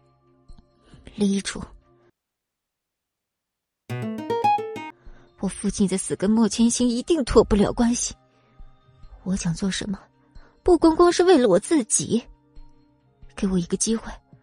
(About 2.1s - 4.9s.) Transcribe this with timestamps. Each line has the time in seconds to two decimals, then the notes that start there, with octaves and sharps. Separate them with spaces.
3.90 B2
4.02 A3
4.18 D#4
4.30 A#4
4.44 G#5
4.58 A4
4.76 D#4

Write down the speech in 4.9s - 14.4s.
我父亲的死跟莫千行一定脱不了关系。我想做什么，不光光是为了我自己。给我一个机会，